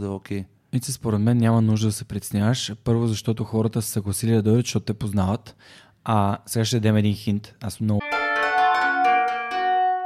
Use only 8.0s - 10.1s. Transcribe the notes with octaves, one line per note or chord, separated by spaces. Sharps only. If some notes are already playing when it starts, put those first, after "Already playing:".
Already playing: D4
A4 F5
A3
F#5
F4
F#5
C#4
A#3
A#3
F#4